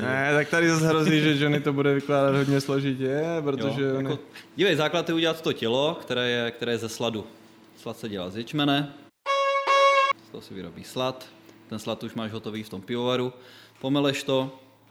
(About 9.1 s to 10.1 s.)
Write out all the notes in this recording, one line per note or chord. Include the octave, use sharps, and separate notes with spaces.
C#5
C#5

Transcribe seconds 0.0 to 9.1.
Ne, tak tady zase hrozí, že Johnny to bude vykládat hodně složitě, protože... Jo, jako, dívej, základ je udělat to tělo, které je, které je ze sladu. Slad se dělá z ječmene,